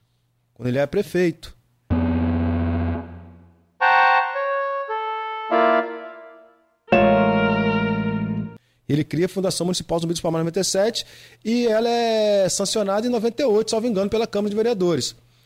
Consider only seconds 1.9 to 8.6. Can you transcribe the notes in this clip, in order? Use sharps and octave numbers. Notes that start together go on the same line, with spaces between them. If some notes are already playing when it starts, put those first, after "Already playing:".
F2 B3
C5 F#5 G5 A5 A#5 C#6
C#5
A4
A#3 E4 F4 D5 E5 F5
A1 G#3 A3 F4 A#4 C#5 E7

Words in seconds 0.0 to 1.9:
quando ele é prefeito.